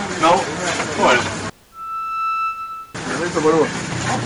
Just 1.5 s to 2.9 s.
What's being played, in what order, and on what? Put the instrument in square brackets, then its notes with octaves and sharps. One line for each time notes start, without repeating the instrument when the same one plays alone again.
[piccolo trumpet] E6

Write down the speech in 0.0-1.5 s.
No, bueno.